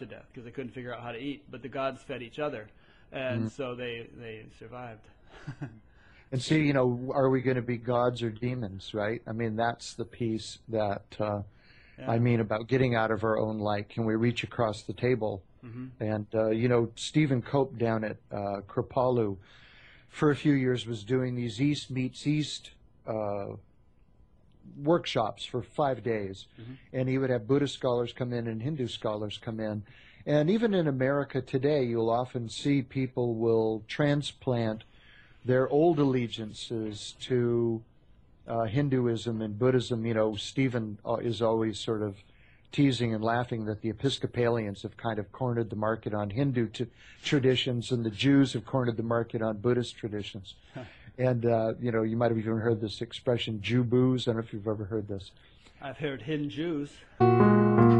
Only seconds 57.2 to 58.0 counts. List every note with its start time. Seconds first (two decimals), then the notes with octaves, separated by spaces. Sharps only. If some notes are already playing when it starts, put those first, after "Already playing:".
Already playing: A#2 F#4
57.40 G#3
57.78 A#2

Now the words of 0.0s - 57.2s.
death because they couldn't figure out how to eat. But the gods fed each other, and Mm-hmm. so they they survived. And see, you know, are we going to be gods or demons, right? I mean, that's the piece that uh, Yeah. I mean about getting out of our own light. Can we reach across the table? And, uh, you know, Stephen Cope down at uh, Kripalu for a few years was doing these East Meets East uh, workshops for five days. And he would have Buddhist scholars come in and Hindu scholars come in. And even in America today, you'll often see people will transplant their old allegiances to uh, Hinduism and Buddhism. You know, Stephen uh, is always sort of teasing and laughing that the Episcopalians have kind of cornered the market on Hindu t- traditions, and the Jews have cornered the market on Buddhist traditions. And uh, you know, you might have even heard this expression "Jew booze." I don't know if you've ever heard this. I've heard Hindus.